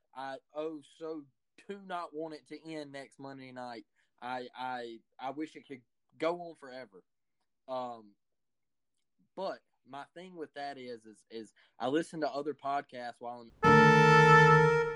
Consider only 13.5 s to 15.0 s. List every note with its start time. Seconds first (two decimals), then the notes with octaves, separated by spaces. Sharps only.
13.64 D2 D#3 A4 A#4